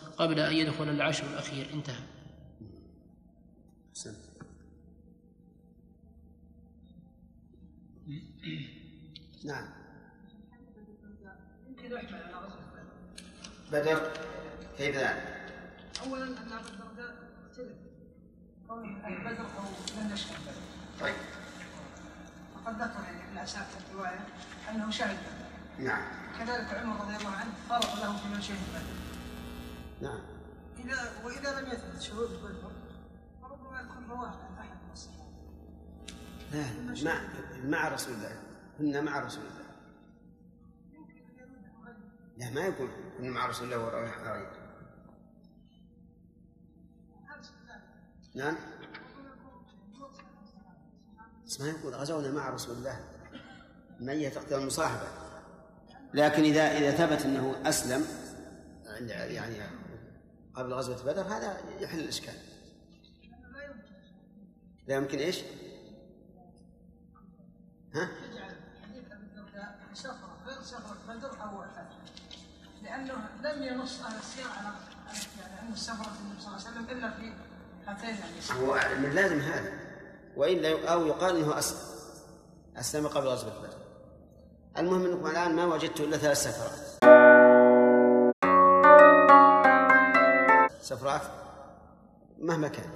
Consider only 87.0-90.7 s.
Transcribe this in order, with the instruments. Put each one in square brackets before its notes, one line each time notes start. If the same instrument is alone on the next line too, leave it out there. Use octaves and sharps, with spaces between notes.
[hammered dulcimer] B2 D4
F#2
D4
D#5
C#4
C4
C5
E5
A4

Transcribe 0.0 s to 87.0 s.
قبل أن يدخل العشر الأخير. انتهى. نعم. بدر كيف ذلك؟ اولا أن ابا الدرداء اختلف أو يشهد طيب وقد ذكر يعني اساكر الروايه انه شهد نعم. كذلك عمر رضي الله عنه فرض له في من شهد نعم. اذا واذا لم يثبت شهود بدر فربما يكون رواه احد الصحابه لا مع مع رسول الله. كنا مع رسول الله. لا ما يكون. كنا مع رسول الله وراء نعم بس ما يقول غزونا مع رسول الله هي تقتضي المصاحبة لكن إذا إذا ثبت أنه أسلم يعني قبل غزوة بدر هذا يحل الإشكال لا يمكن إيش؟ ها؟ سفرة غير سفرة بدر أو لأنه لم ينص أهل السير على أن سفرة النبي صلى الله عليه وسلم إلا في هو من لازم هذا. وإلا أو يقال أنه أسلم أسلم قبل غزوة بدر المهم أنكم الآن ما وجدت إلا ثلاث سفرات.